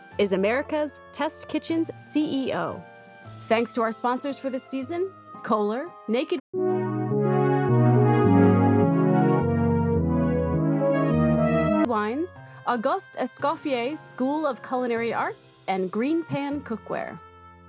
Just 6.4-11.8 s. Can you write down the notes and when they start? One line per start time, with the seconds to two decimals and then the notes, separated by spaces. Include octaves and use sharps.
6.53 B2 G#3 D#4 F#4
7.10 C#3 G#3 C#4 G#4
7.25 F#4
7.38 F#4
7.67 B2 A#3 D#4
7.96 G#4
8.24 G#2 F#3 A#3 C#4
8.81 C#3 E3 G#3 C#4
8.96 F#4
9.10 A#4
9.39 F#2 C#3 E3 A#3
9.95 E2 C#3 E3 G#3 B3 B4
10.09 C#5
10.52 D#3 G#3 C#4 E4
10.81 C#5
10.95 D#5
11.09 E2 D#3 A#3
11.38 E5
11.67 G#3 D#4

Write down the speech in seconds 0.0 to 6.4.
is America's Test Kitchen's CEO. Thanks to our sponsors for this season Kohler, Naked